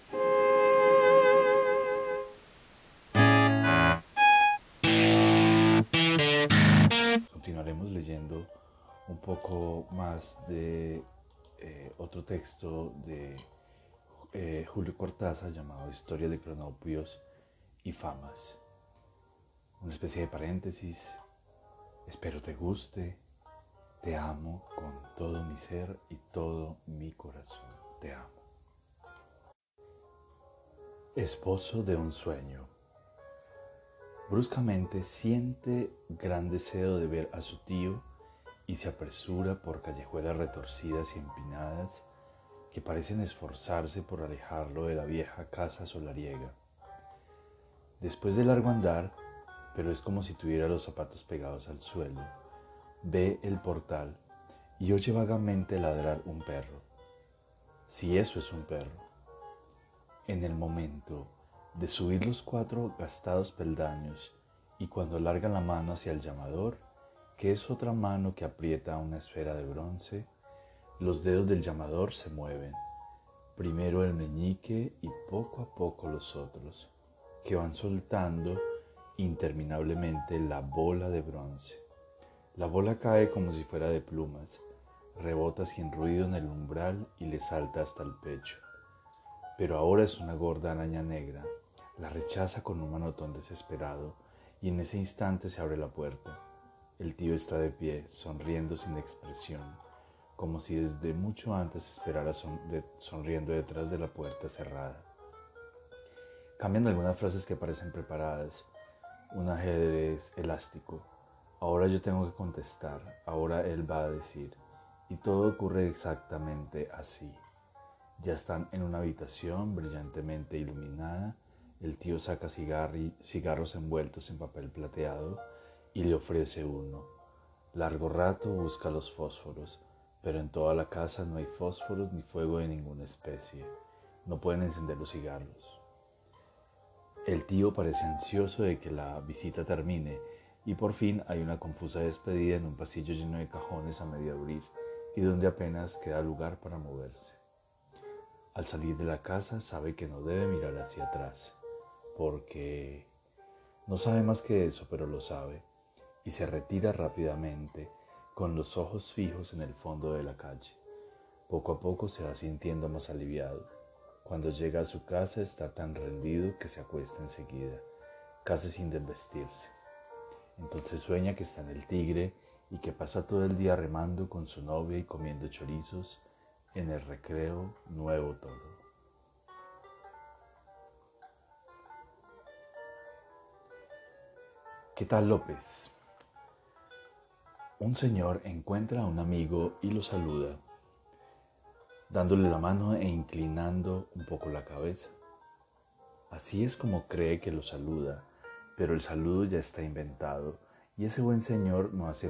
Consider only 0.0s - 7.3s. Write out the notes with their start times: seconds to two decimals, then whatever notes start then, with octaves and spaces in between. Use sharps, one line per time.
0.14 G#4 C5
3.15 A2 C#4 G#4 D5
3.63 E2 B4
4.18 G#5
4.84 A2 E3
5.94 E3
6.19 D3
6.51 D#2 G#2
6.91 A#3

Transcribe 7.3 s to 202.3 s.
continuaremos leyendo un poco más de eh, otro texto de eh, Julio Cortázar llamado Historia de Cronopios y Famas una especie de paréntesis. Espero te guste. Te amo con todo mi ser y todo mi corazón. Te amo. Esposo de un sueño. Bruscamente siente gran deseo de ver a su tío y se apresura por callejuelas retorcidas y empinadas que parecen esforzarse por alejarlo de la vieja casa solariega. Después de largo andar, pero es como si tuviera los zapatos pegados al suelo. Ve el portal y oye vagamente ladrar un perro. Si eso es un perro. En el momento de subir los cuatro gastados peldaños y cuando larga la mano hacia el llamador, que es otra mano que aprieta una esfera de bronce, los dedos del llamador se mueven, primero el meñique y poco a poco los otros, que van soltando interminablemente la bola de bronce. La bola cae como si fuera de plumas, rebota sin ruido en el umbral y le salta hasta el pecho. Pero ahora es una gorda araña negra, la rechaza con un manotón desesperado y en ese instante se abre la puerta. El tío está de pie, sonriendo sin expresión, como si desde mucho antes esperara sonriendo detrás de la puerta cerrada. Cambian algunas frases que parecen preparadas, un ajedrez elástico. Ahora yo tengo que contestar, ahora él va a decir. Y todo ocurre exactamente así. Ya están en una habitación brillantemente iluminada. El tío saca cigarros envueltos en papel plateado y le ofrece uno. Largo rato busca los fósforos, pero en toda la casa no hay fósforos ni fuego de ninguna especie. No pueden encender los cigarros. El tío parece ansioso de que la visita termine y por fin hay una confusa despedida en un pasillo lleno de cajones a medio abrir y donde apenas queda lugar para moverse. Al salir de la casa sabe que no debe mirar hacia atrás porque no sabe más que eso, pero lo sabe y se retira rápidamente con los ojos fijos en el fondo de la calle. Poco a poco se va sintiendo más aliviado. Cuando llega a su casa está tan rendido que se acuesta enseguida, casi sin desvestirse. Entonces sueña que está en el Tigre y que pasa todo el día remando con su novia y comiendo chorizos en el recreo nuevo todo. ¿Qué tal López? Un señor encuentra a un amigo y lo saluda dándole la mano e inclinando un poco la cabeza. Así es como cree que lo saluda, pero el saludo ya está inventado y ese buen señor no hace